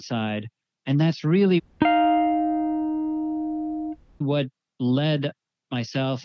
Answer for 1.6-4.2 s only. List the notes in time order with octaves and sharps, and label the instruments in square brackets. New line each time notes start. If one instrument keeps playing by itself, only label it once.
[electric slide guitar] D#4 F5